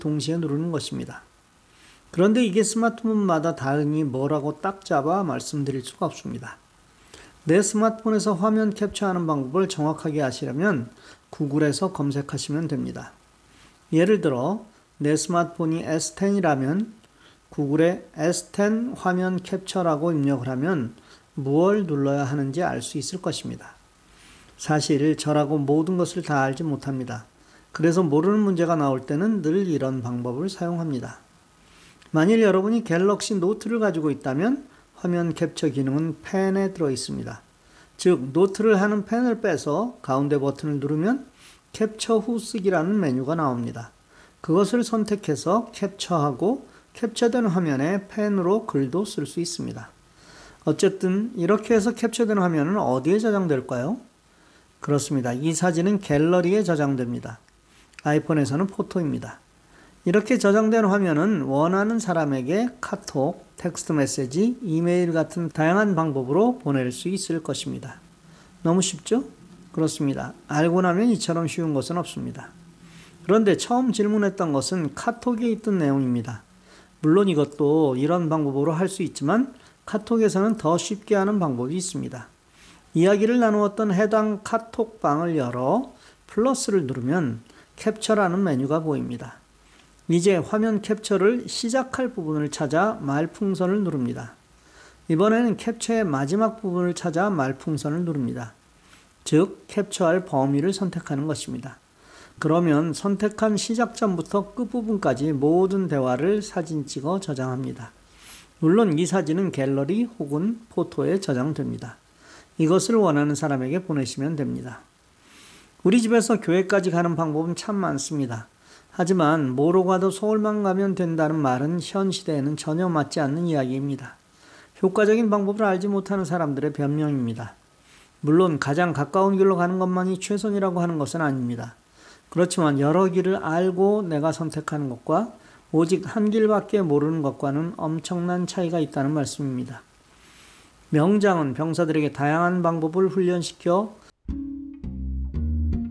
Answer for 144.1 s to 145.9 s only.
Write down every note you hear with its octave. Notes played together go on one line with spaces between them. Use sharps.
C#4 D#4
C2
D#2 D4
A#3 F4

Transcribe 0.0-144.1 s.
동시에 누르는 것입니다. 그런데 이게 스마트폰마다 다르니 뭐라고 딱 잡아 말씀드릴 수가 없습니다. 내 스마트폰에서 화면 캡처하는 방법을 정확하게 아시려면 구글에서 검색하시면 됩니다. 예를 들어 내 스마트폰이 S10이라면 구글에 S10 화면 캡처라고 입력을 하면 무엇을 눌러야 하는지 알수 있을 것입니다. 사실 저라고 모든 것을 다 알지 못합니다. 그래서 모르는 문제가 나올 때는 늘 이런 방법을 사용합니다. 만일 여러분이 갤럭시 노트를 가지고 있다면 화면 캡처 기능은 펜에 들어 있습니다. 즉, 노트를 하는 펜을 빼서 가운데 버튼을 누르면 캡처 후 쓰기라는 메뉴가 나옵니다. 그것을 선택해서 캡처하고 캡처된 화면에 펜으로 글도 쓸수 있습니다. 어쨌든 이렇게 해서 캡처된 화면은 어디에 저장될까요? 그렇습니다. 이 사진은 갤러리에 저장됩니다. 아이폰에서는 포토입니다. 이렇게 저장된 화면은 원하는 사람에게 카톡, 텍스트 메시지, 이메일 같은 다양한 방법으로 보낼 수 있을 것입니다. 너무 쉽죠? 그렇습니다. 알고 나면 이처럼 쉬운 것은 없습니다. 그런데 처음 질문했던 것은 카톡에 있던 내용입니다. 물론 이것도 이런 방법으로 할수 있지만 카톡에서는 더 쉽게 하는 방법이 있습니다. 이야기를 나누었던 해당 카톡방을 열어 플러스를 누르면 캡처라는 메뉴가 보입니다. 이제 화면 캡처를 시작할 부분을 찾아 말풍선을 누릅니다. 이번에는 캡처의 마지막 부분을 찾아 말풍선을 누릅니다. 즉, 캡처할 범위를 선택하는 것입니다. 그러면 선택한 시작점부터 끝부분까지 모든 대화를 사진 찍어 저장합니다. 물론 이 사진은 갤러리 혹은 포토에 저장됩니다. 이것을 원하는 사람에게 보내시면 됩니다. 우리 집에서 교회까지 가는 방법은 참 많습니다. 하지만 뭐로 가도 서울만 가면 된다는 말은 현 시대에는 전혀 맞지 않는 이야기입니다. 효과적인 방법을 알지 못하는 사람들의 변명입니다. 물론 가장 가까운 길로 가는 것만이 최선이라고 하는 것은 아닙니다. 그렇지만 여러 길을 알고 내가 선택하는 것과 오직 한 길밖에 모르는 것과는 엄청난 차이가 있다는 말씀입니다. 명장은 병사들에게 다양한 방법을 훈련시켜